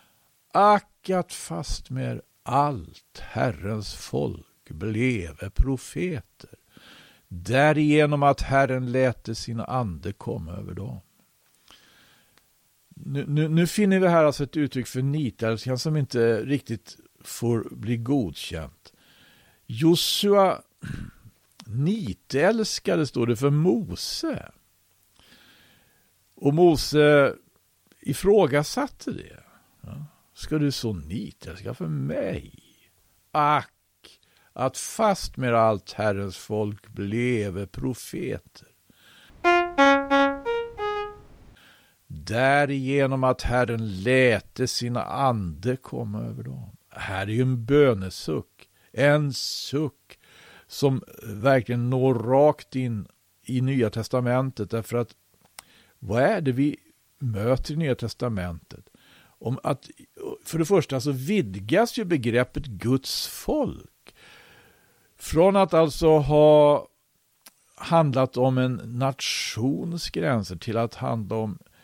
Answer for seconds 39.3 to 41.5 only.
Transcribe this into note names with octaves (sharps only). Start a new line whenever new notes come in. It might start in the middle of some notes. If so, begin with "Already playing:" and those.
F4
C#4
C#4
A#4
G#4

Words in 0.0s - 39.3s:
Ack, att fastmer allt Herrens folk bleve profeter, därigenom att Herren läte sin ande komma över dem. Nu, nu, nu, finner vi här alltså ett uttryck för nitälskan som inte riktigt får bli godkänt. Josua nitälskade står det för Mose. Och Mose ifrågasatte det. Ja. Ska du så nitälska för mig? Ack, att fast med allt Herrens folk bleve profeter